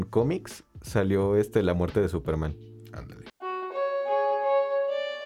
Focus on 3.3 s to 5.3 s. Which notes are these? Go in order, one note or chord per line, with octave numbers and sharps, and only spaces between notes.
F#4
C#5
G#4 C#5
C#5
D5